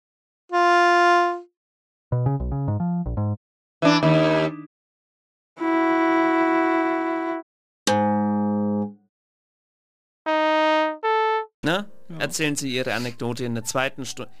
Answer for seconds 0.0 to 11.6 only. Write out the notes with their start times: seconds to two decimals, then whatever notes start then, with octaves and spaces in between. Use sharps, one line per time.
0.52 F4
2.12 B2
2.26 C#3
2.40 B1
2.52 C#3
2.68 G#2
2.80 F3
3.06 A#1
3.17 G#2
3.82 E3 D4
4.03 D#2
5.60 E4 F#4
7.87 G#2
10.27 D#4
11.03 A4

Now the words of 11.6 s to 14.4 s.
Na? Ja. Erzählen Sie Ihre Anekdote in der zweiten Stunde.